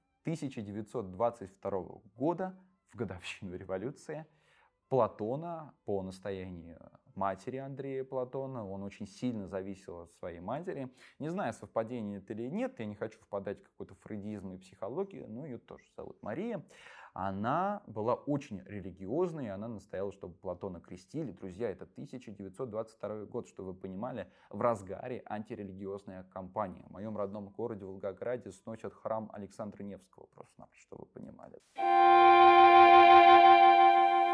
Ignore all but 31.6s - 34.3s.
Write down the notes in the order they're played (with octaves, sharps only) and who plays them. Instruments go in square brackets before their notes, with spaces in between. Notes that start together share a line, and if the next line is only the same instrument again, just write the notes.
[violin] F4 G5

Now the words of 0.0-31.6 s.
1922 года, в годовщину революции, Платона по настоянию матери Андрея Платона. Он очень сильно зависел от своей матери. Не знаю, совпадение это или нет, я не хочу впадать в какой-то фрейдизм и психологию, но ее тоже зовут Мария. Она была очень религиозной, и она настояла, чтобы Платона крестили. Друзья, это 1922 год, чтобы вы понимали, в разгаре антирелигиозная кампания. В моем родном городе Волгограде сносят храм Александра Невского, просто-напросто, чтобы вы понимали.